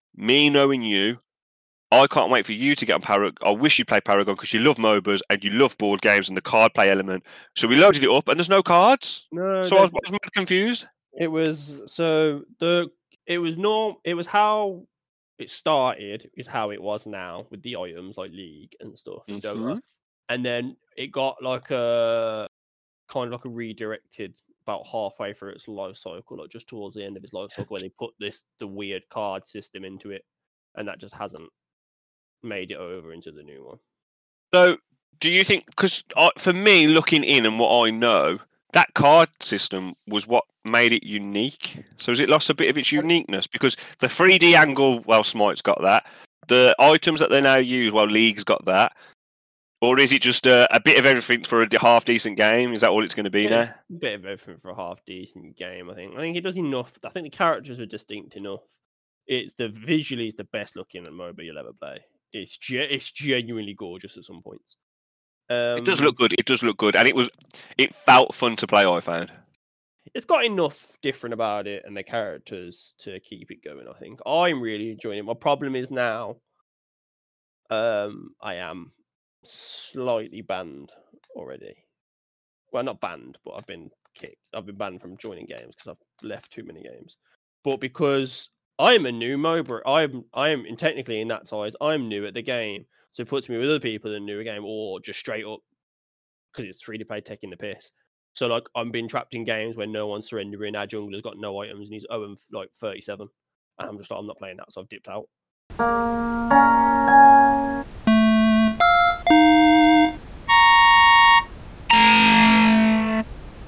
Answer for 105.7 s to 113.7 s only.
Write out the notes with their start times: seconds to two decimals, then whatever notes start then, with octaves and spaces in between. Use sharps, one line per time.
105.79 A#3
106.50 C#4 A#5
107.07 G#5
108.07 A3
108.80 F5 E6 F6
109.26 D#4 F5
110.49 A#5 C#6
111.91 A3 A#5